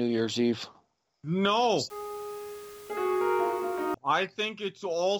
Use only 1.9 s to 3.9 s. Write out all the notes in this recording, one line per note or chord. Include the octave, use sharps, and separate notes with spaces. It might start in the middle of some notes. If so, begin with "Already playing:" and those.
Already playing: G#4
G#4
F#4
A#4
F4
F#4
F4
D#4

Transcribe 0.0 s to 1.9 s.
New Year's Eve. No,